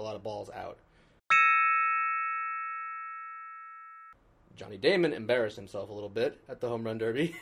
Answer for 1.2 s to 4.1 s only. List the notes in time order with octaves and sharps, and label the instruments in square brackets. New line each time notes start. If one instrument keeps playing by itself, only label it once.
[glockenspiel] E6 G#6 A#6 C#7 D#7 E7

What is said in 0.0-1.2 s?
a lot of balls out.